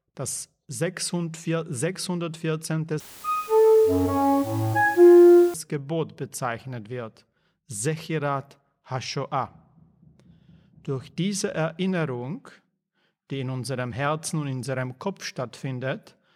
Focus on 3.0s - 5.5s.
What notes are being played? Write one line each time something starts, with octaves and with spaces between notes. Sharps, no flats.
D#6
A4
F#2
C#4
A2
G#5
F4